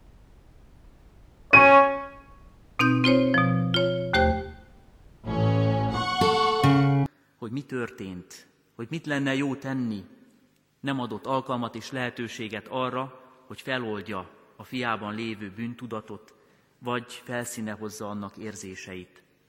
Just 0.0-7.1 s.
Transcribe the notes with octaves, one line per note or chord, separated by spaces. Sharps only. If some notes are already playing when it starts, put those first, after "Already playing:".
C#4 C#5 D#7
B2 C4 D#4 G6
C4 F4 C5 C#5
B2 F3
F4 C#5
D#2 A3 G4 C5 G5 F#6
A1 C#4
F#5 C#6
A4
C#3